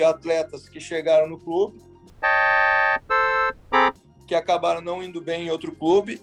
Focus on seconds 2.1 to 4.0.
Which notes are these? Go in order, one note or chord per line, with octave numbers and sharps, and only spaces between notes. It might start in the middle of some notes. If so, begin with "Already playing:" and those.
C#5 D#5 G5 A5
A4 C5 E6
C4 G#4 A4 A#5 B5 D6